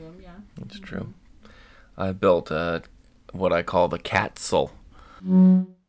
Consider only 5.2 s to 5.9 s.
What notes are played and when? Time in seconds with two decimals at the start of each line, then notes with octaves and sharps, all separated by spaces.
5.23 F#3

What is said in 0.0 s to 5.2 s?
Yeah, That's mm-hmm. true. I built a, what I call the catzel.